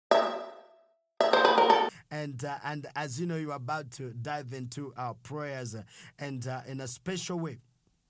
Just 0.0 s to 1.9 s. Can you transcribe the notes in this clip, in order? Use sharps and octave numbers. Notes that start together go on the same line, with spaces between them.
E5
E5
C5
B4
A#4
A4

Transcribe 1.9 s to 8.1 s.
And, uh, and as you know, you are about to dive into our prayers and uh, in a special way.